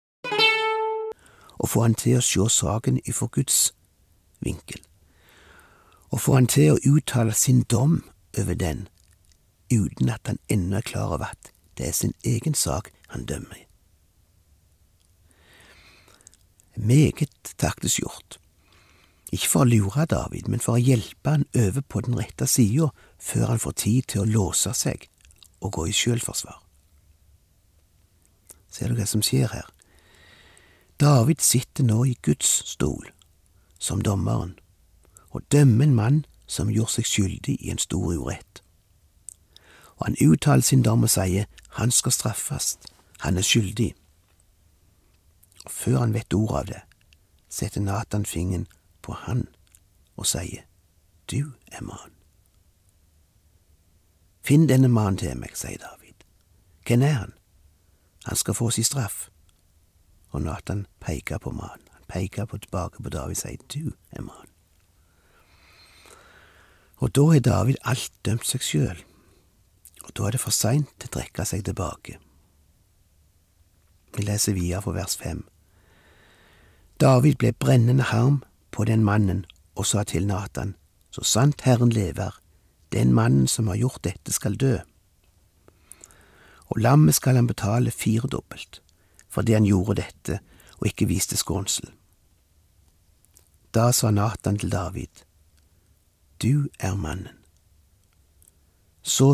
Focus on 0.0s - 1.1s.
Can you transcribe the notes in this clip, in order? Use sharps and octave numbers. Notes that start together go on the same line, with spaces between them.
B4
G#4
A4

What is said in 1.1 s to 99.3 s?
og få han til å se saken ifra Guds vinkel, og få han til å uttale sin dom over den, uten at han ennå er klar over at det er sin egen sak han dømmer i. Meget taktisk gjort. Ikke for å lure David, men for å hjelpe han over på den rette sida før han får tid til å låse seg og gå i sjølforsvar. Ser du hva som skjer her? David sitter nå i Guds stol, som dommeren, og dømmer en mann som gjorde seg skyldig i en stor urett. Og han uttaler sin dom og sier han skal straffes, han er skyldig. Og før han vet ordet av det, setter Nathan fingeren på han og sier, Du er mann. Finn denne mannen til meg, sier David. Hvem er han? Han skal få sin straff. Og Nathan peker på mannen. Han peker på tilbake på David og sier, Du er mannen. Og da har David alt dømt seg sjøl. Og da er det for seint å trekke seg tilbake. Vi leser videre fra vers fem. David ble brennende harm på den mannen og sa til Natan, så sant Herren lever, den mannen som har gjort dette skal dø. Og lammet skal han betale firedobbelt, fordi han gjorde dette og ikke viste skånsel. Da sa Natan til David, Du er mannen. Så